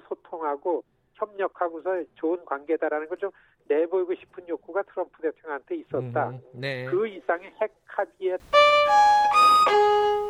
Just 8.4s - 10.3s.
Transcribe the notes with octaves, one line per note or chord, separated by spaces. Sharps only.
D5
G#5
D#6
G#4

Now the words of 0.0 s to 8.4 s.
소통하고 협력하고서 좋은 관계다라는 걸좀 내보이고 싶은 욕구가 트럼프 대통령한테 있었다. 음, 네. 그 이상의 핵 합의의